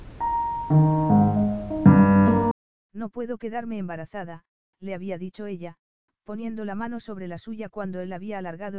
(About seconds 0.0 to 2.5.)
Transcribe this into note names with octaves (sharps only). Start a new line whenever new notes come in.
A#5
D#3
G#2
D#5
D#4
G2
A#3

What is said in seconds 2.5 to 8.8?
No puedo quedarme embarazada, le había dicho ella, poniendo la mano sobre la suya cuando él había alargado